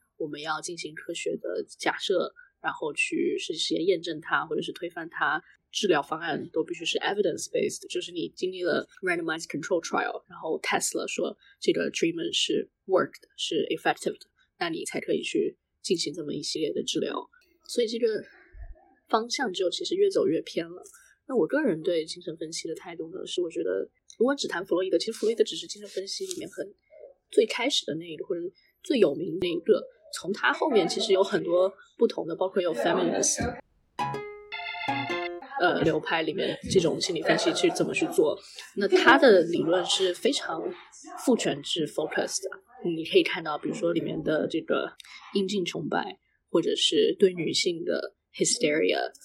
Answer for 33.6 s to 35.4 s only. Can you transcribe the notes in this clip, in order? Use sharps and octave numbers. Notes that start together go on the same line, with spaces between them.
C#2 G#5 B5
G#4
F5 A5
B2 C#4 G#5
F4 C5